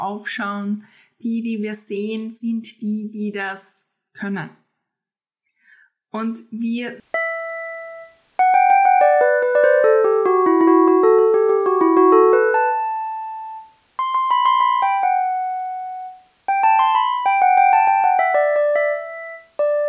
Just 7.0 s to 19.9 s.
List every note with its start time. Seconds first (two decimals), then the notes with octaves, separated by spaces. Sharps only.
7.14 E5
8.39 F#5
8.54 G5
8.70 G5
8.85 F#5
9.01 D5
9.21 B4
9.42 B4
9.55 D5
9.64 C5
9.84 A4
10.04 G4
10.26 F#4
10.46 E4
10.61 E4
10.67 F#4
10.88 F#4
11.03 A4
11.19 A4
11.34 G4
11.49 G4
11.66 F#4
11.81 E4
11.97 F#4
12.12 A4
12.33 B4
12.54 A5
13.99 C6
14.14 C6
14.31 B5
14.46 C6
14.61 B5
14.82 G5
15.03 F#5
16.48 G5
16.63 A5
16.79 C6
16.95 B5
17.26 G5
17.42 F#5
17.57 G5
17.73 A5
17.87 G5
18.04 F#5
18.19 E5
18.34 D5
18.56 D5
18.76 E5
19.59 D5